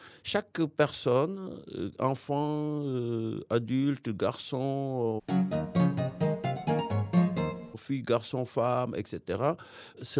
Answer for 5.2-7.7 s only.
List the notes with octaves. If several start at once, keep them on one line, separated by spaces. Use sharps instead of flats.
C#3 F#3 F#4
D#2 D#5
C#3 F3 C#5
C3 D#5
D#3 G#3 D#5
C3 F5
F#5
D#3 A#3 C#4 G#5
A#5
G#2 C#5
F3 G#3 C#5
D#2 C5